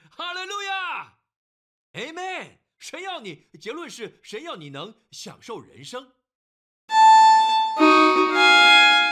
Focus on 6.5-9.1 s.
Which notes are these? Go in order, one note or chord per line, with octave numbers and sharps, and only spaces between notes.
A5
D#4 F#4
F5 G#5